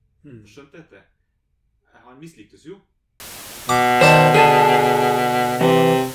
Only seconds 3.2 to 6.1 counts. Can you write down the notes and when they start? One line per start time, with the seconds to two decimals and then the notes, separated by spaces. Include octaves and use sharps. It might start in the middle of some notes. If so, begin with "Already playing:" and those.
3.69 B2 D6
4.01 D#3 C5 D5 A5
4.35 D3 G#4 G#5 A5
5.61 C3 E3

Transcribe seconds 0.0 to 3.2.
Mm. skjønt dette eh, Han mislyktes jo